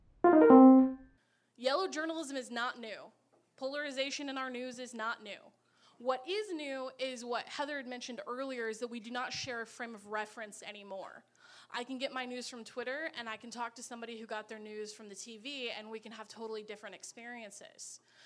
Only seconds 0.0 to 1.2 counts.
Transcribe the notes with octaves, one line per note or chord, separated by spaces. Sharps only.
F4
D#4
A#4
C4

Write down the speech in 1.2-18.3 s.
Yellow journalism is not new. Polarization in our news is not new. What is new is what Heather had mentioned earlier is that we do not share a frame of reference anymore. I can get my news from Twitter and I can talk to somebody who got their news from the TV and we can have totally different experiences.